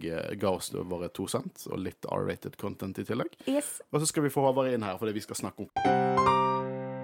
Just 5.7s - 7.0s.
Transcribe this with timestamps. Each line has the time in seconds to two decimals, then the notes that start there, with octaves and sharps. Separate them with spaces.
5.76 G5
5.85 C3 G3 C4 F#5
6.17 C6
6.26 A#5 D6